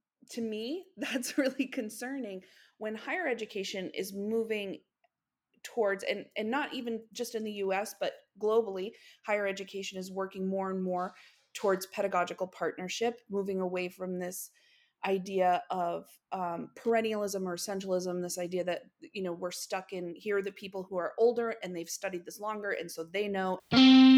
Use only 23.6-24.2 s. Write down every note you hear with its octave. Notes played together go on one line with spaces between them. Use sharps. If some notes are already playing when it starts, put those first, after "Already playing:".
A#3
C4